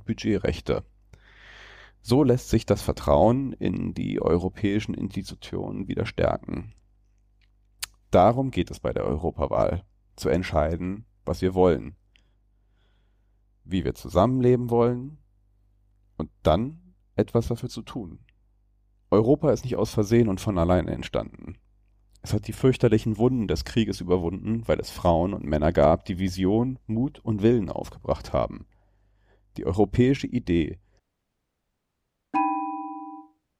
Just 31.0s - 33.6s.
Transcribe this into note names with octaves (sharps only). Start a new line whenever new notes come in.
D4 D#4 G5 B5 D#7